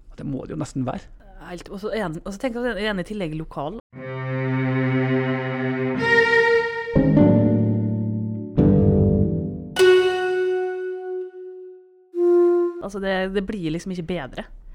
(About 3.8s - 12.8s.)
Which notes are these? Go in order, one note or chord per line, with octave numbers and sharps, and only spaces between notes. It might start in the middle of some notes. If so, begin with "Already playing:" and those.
C3
A#4
D#3 G#3 C4 C#4
A2 F#3 A#3 D4
G#1 E2 G2 D3
F#4 F#5
F4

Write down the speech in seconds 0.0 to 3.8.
Det må det jo nesten være. Helt, og så han- og så tenk at han i tillegg lokal.